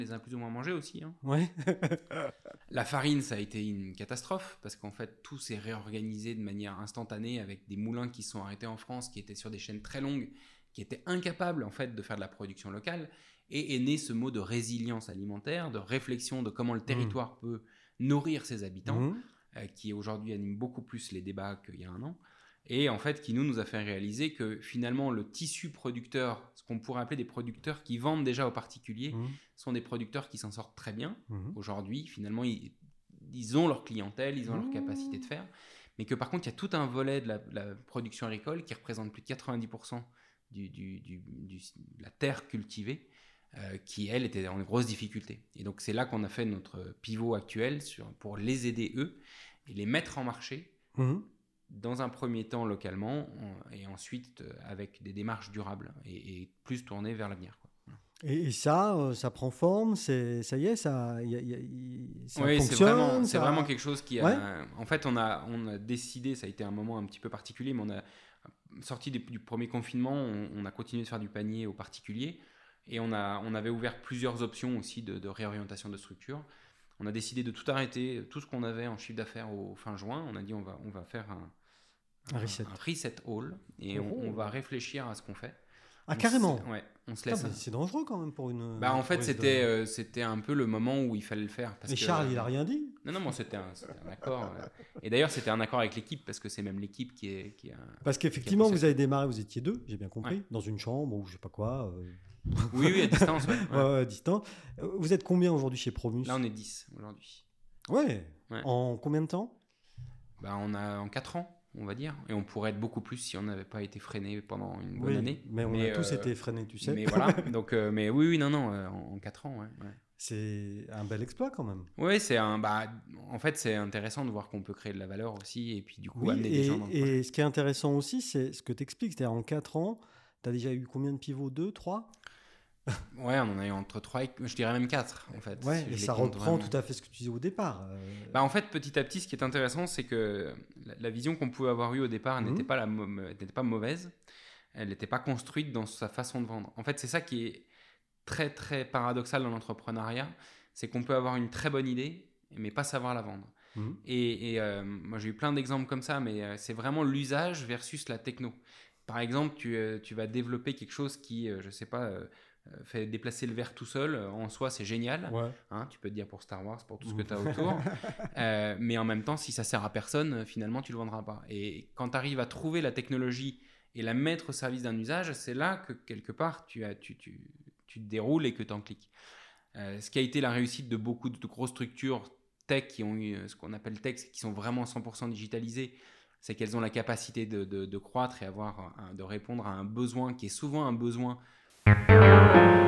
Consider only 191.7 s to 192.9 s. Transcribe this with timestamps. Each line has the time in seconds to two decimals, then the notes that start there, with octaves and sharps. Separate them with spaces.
191.86 G#2
192.09 G2 A3
192.17 G#2
192.22 G2 G3
192.32 G#3
192.50 F#3
192.54 F3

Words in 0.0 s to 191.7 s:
les a plus ou moins mangés aussi. Hein. Ouais. la farine, ça a été une catastrophe parce qu'en fait, tout s'est réorganisé de manière instantanée avec des moulins qui sont arrêtés en France, qui étaient sur des chaînes très longues, qui étaient incapables en fait de faire de la production locale. Et est né ce mot de résilience alimentaire, de réflexion de comment le mmh. territoire peut nourrir ses habitants. Mmh. Euh, qui aujourd'hui anime beaucoup plus les débats qu'il y a un an, et en fait qui nous, nous a fait réaliser que finalement le tissu producteur, ce qu'on pourrait appeler des producteurs qui vendent déjà aux particuliers, mmh. sont des producteurs qui s'en sortent très bien. Mmh. Aujourd'hui, finalement, ils, ont leur clientèle, ils ont leur capacité de faire, mais que par contre, il y a tout un volet de la, production agricole qui représente plus de 90% du, de la terre cultivée euh, qui, elle, était en grosse difficulté. Et donc, c'est là qu'on a fait notre pivot actuel sur, pour les aider, eux, et les mettre en marché, mmh. dans un premier temps localement, et ensuite euh, avec des démarches durables, et, plus tournées vers l'avenir. Et, ça, euh, ça prend forme, c'est, ça y est, ça, y a, ça oui, c'est vraiment, c'est vraiment quelque chose qui a. En fait, on a, on a décidé, ça a été un moment un petit peu particulier, mais on a sorti du premier confinement, on, a continué de faire du panier aux particuliers, et on, a, on avait ouvert plusieurs options aussi de, réorientation de structure. On a décidé de tout arrêter, tout ce qu'on avait en chiffre d'affaires au fin juin. On a dit on va, on va faire un, un, reset. reset all et on, on, va réfléchir à ce qu'on fait. Ah, carrément Ouais, on se laisse. C'est dangereux quand même pour une. Bah, en fait, c'était euh, c'était un peu le moment où il fallait le faire. Parce Charles, il a rien dit Non, non, bon, c'était un, un, accord. Euh. Et d'ailleurs, c'était un accord avec l'équipe parce que c'est même l'équipe qui est. Qui a, parce qu'effectivement, vous avez démarré, vous étiez deux, j'ai bien compris, dans une chambre ou je sais pas quoi. Euh. Oui, oui, à distance. Ouais, ouais. à distance. Vous êtes combien aujourd'hui chez Promus? Là, on est 10 aujourd'hui. Ouais. En combien de temps? Bah, On a en 4 ans on va dire. Et on pourrait être beaucoup plus si on n'avait pas été freiné pendant une bonne année. Mais on a tous euh, été freinés, tu sais. Mais voilà, donc, euh, mais oui, oui, non, non, euh, en, 4 ans, ouais. C'est un bel exploit quand même. Oui, c'est un. Bah, en fait, c'est intéressant de voir qu'on peut créer de la valeur aussi et puis du coup amener des gens dans Et ce qui est intéressant aussi, c'est ce que tu expliques. C'est-à-dire en 4 ans, tu as déjà eu combien de pivots? 2, 3 Ouais, on en a eu entre 3 et je dirais même 4 en fait. Ouais, et ça reprend tout à fait ce que tu disais au départ. Euh. Bah, en fait, petit à petit, ce qui est intéressant, c'est que la, vision qu'on pouvait avoir eue au départ mhm. n'était pas, pas mauvaise, elle n'était pas construite dans sa façon de vendre. En fait, c'est ça qui est très très paradoxal dans l'entrepreneuriat, c'est qu'on peut avoir une très bonne idée, mais pas savoir la vendre. Mhm. Et, euh, moi, j'ai eu plein d'exemples comme ça, mais euh, c'est vraiment l'usage versus la techno. Par exemple, tu, tu, vas développer quelque chose qui, je sais pas fait déplacer le verre tout seul, euh, en soi c'est génial. Hein, tu peux te dire pour Star Wars, pour tout ce que tu as autour. Euh, mais en même temps, si ça sert à personne, finalement tu le vendras pas. Et quand tu arrives à trouver la technologie et la mettre au service d'un usage, c'est là que quelque part tu, as, tu, tu, tu te déroules et que tu en cliques. ce qui a été la réussite de beaucoup de grosses structures tech qui ont eu ce qu'on appelle tech, qui sont vraiment 100% digitalisées, c'est qu'elles ont la capacité de, de, de croître et avoir de répondre à un besoin qui est souvent un besoin euh,